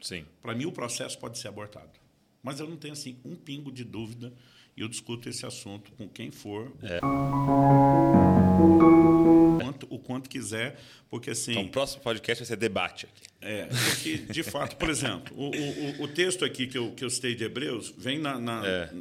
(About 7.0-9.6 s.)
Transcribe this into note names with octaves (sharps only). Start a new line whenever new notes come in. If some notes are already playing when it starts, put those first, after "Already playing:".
C#3 C#6
C#3
B5
C#3
G#5
C#3
E3
F#2
F#2
E3
E3 C#6
E3
E3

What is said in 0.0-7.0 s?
Sim. Para mim o processo pode ser abortado. Mas eu não tenho assim um pingo de dúvida e eu discuto esse assunto com quem for, é.